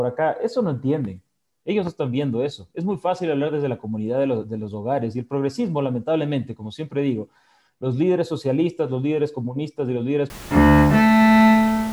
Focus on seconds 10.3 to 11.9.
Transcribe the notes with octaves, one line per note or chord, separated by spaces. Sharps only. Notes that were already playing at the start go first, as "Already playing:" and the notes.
D2
A3